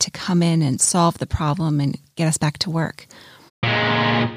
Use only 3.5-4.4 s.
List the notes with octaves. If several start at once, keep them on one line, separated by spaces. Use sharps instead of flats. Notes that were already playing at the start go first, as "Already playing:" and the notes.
A#2 G#3